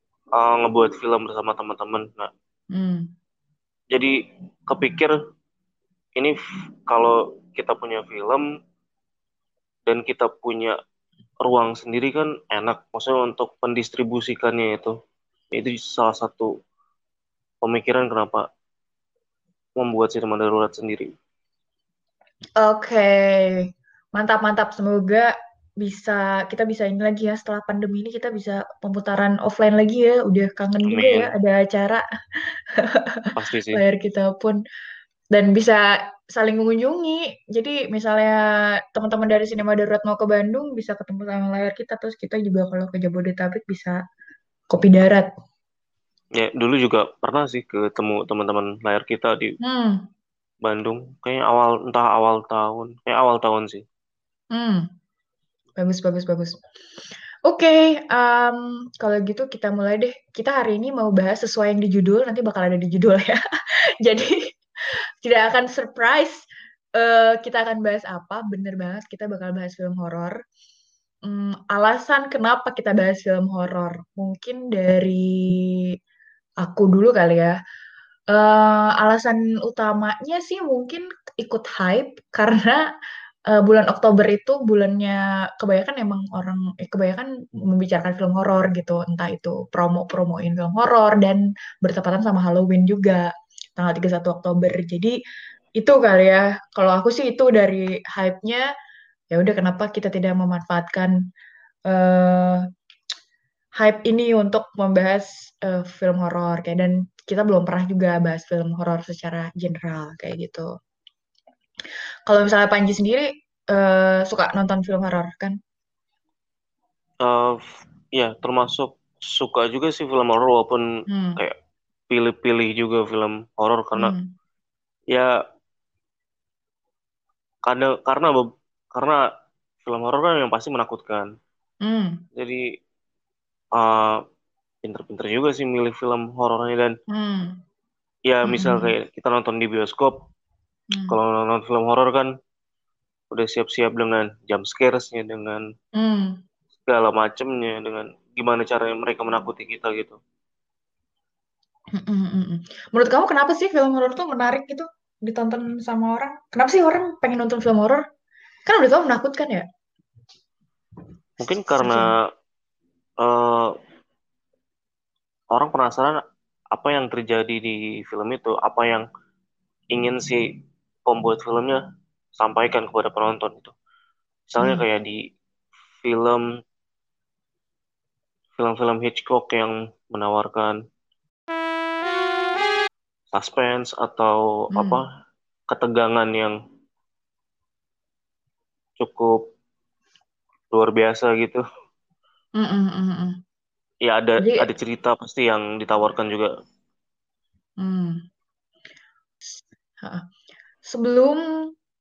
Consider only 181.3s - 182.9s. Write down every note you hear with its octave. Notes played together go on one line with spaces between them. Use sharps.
E4
F4 F#4
G4 G#4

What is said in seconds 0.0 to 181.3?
uh, ngebuat film bersama teman-teman nah hmm. jadi kepikir ini kalau kita punya film dan kita punya ruang sendiri kan enak maksudnya untuk pendistribusikannya itu itu salah satu pemikiran kenapa membuat sinema darurat sendiri. Oke, okay. mantap mantap. Semoga bisa kita bisa ini lagi ya setelah pandemi ini kita bisa pemutaran offline lagi ya. Udah kangen juga ya ada acara. Pasti sih. Layar kita pun dan bisa saling mengunjungi. Jadi misalnya teman-teman dari Sinema Darurat mau ke Bandung bisa ketemu sama layar kita terus kita juga kalau ke Jabodetabek bisa kopi darat. Ya, dulu juga pernah sih ketemu teman-teman layar kita di hmm. Bandung. Kayaknya awal entah awal tahun, kayak awal tahun sih. Hmm. Bagus, bagus, bagus. Oke, okay, um, kalau gitu kita mulai deh. Kita hari ini mau bahas sesuai yang di judul, nanti bakal ada di judul ya. Jadi tidak akan surprise uh, kita akan bahas apa. Bener banget, kita bakal bahas film horor. Um, alasan kenapa kita bahas film horor, mungkin dari aku dulu kali ya. Uh, alasan utamanya sih mungkin ikut hype karena uh, bulan Oktober itu bulannya kebanyakan emang orang eh, kebanyakan membicarakan film horor gitu, entah itu promo-promoin film horor dan bertepatan sama Halloween juga tanggal 31 Oktober. Jadi itu kali ya. Kalau aku sih itu dari hype-nya ya udah kenapa kita tidak memanfaatkan uh, hype ini untuk membahas uh, film horor kayak dan kita belum pernah juga bahas film horor secara general kayak gitu. Kalau misalnya Panji sendiri uh, suka nonton film horor kan? Uh, ya termasuk suka juga sih film horor walaupun hmm. kayak pilih-pilih juga film horor karena hmm. ya karena karena karena film horor kan yang pasti menakutkan. Hmm. Jadi uh, pinter-pinter juga sih milih film horornya dan hmm. ya misal hmm. kayak kita nonton di bioskop hmm. kalau nonton film horor kan udah siap-siap dengan jump scares-nya dengan hmm. segala macemnya dengan gimana caranya mereka menakuti kita gitu. Hmm, hmm, Menurut kamu kenapa sih film horor tuh menarik gitu ditonton sama orang? Kenapa sih orang pengen nonton film horor? Kan udah tau menakutkan ya. Mungkin karena uh, orang penasaran apa yang terjadi di film itu, apa yang ingin si pembuat filmnya sampaikan kepada penonton itu. Misalnya hmm. kayak di film film-film Hitchcock yang menawarkan